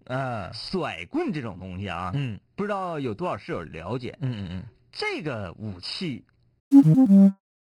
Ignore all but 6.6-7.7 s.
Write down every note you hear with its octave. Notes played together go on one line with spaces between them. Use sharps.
C#4
D#3
C4
G3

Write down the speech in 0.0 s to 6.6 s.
啊甩棍这种东西啊，嗯不知道有多少室友了解。嗯嗯嗯，这个武器，